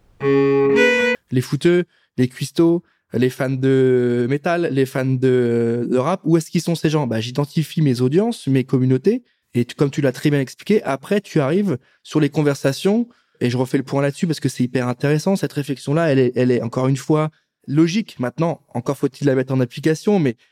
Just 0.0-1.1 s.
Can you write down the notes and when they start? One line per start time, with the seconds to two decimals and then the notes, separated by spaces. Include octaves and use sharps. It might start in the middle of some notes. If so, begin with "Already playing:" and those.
0.21 C#3 G#4
0.73 A#3 B4